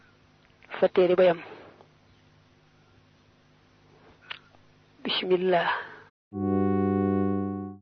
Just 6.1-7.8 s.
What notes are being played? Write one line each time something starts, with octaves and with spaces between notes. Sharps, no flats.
G2 F#4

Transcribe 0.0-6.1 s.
fa téere ba yam. Bismillah.